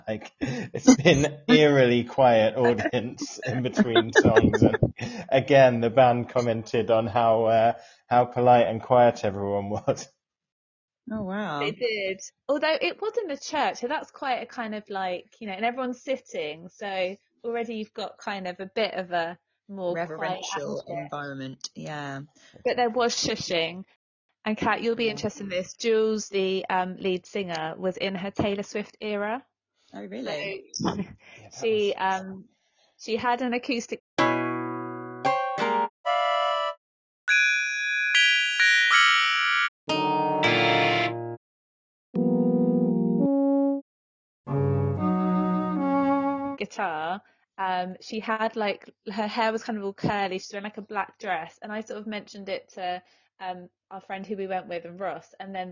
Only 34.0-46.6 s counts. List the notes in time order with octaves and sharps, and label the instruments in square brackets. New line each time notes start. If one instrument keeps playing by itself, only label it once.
[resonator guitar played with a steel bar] B2 E4 C#5 G#5
C5 C#5 G5
G3 G#3 A#3 A#4
[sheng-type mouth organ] D5 E5 B5 [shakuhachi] F5
[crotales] F#6 G#6 D7 D#7
G#6 B6 D7 F7 G7
F#6 G#6 A#6 D7
D6 E6 F6 G#6 C#7 F#7
[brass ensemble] D3 D#3 F#3 [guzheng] D#4
[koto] A#2 [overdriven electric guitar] E4 F4
[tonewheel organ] F3 G3 A#3 [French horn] B3
[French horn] C#4
[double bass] G2 C#3
F#3 D#4
C#4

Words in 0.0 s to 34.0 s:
like it's been eerily quiet audience in between songs. And again, the band commented on how uh, how polite and quiet everyone was. Oh wow. They did. Although it was in a church, so that's quite a kind of like, you know, and everyone's sitting, so already you've got kind of a bit of a more reverential environment. Yeah. But there was shushing. And Kat, you'll be interested in this. Jules, the um, lead singer, was in her Taylor Swift era. Oh, really? So she um, she had an acoustic